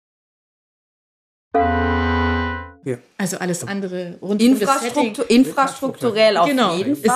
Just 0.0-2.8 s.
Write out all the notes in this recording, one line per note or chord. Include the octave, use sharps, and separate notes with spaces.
E2 C4 C#4 A4 B4 F5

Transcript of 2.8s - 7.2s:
Ja. Also alles andere rund Infrastruktur, um das Infrastrukturell auf genau, jeden Fall.